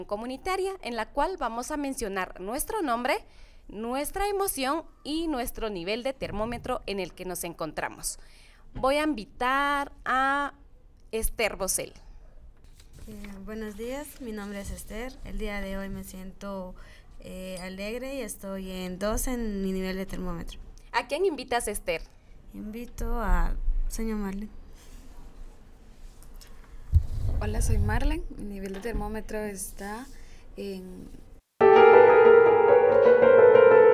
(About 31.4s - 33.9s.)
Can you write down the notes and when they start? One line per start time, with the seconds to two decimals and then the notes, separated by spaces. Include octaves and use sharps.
31.61 G4 A4
31.76 G#4 A#4
31.93 A4 B4
32.08 G#4 A#4
32.25 G#4 A#4
32.46 G#4 A#4
32.68 B4 C#5
32.89 A#4 C5
33.06 B4 C#5
33.22 A#4 C5
33.38 A4 B4
33.54 A#4 C5
33.71 A4 B4